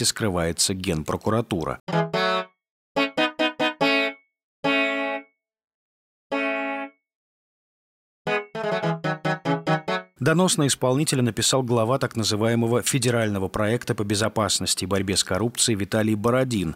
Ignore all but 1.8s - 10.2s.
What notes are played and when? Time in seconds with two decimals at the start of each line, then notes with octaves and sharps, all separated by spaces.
1.88 F#3
1.92 E3 G#3
2.13 F#3 A3
2.96 A3 C#4
3.17 B3 D#4
3.39 B3 D#4
3.60 B3 D#4
3.81 A3 C#4
4.64 A3 C#4
6.32 A3 C#4
8.27 G#3 B3
8.55 A3
8.63 G#3
8.71 F#3 A3
8.83 E3 G#3
9.04 D#3 F#3
9.25 D#3 F#3
9.45 C#3 E3
9.67 D#3 F#3
9.88 F#3 A3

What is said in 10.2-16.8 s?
Донос на исполнителя написал глава так называемого федерального проекта по безопасности и борьбе с коррупцией Виталий Бородин.